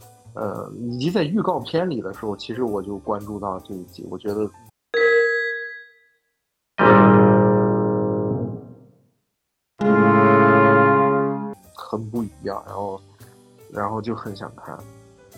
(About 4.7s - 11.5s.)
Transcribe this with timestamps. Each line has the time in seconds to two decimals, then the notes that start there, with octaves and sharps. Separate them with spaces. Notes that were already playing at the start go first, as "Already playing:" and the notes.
4.94 A#4 G#6 B6
6.78 G#1 A#2 G3 D#5
9.81 A2 C#3 G#3 F4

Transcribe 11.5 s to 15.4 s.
很不一样，然后，然后就很想看。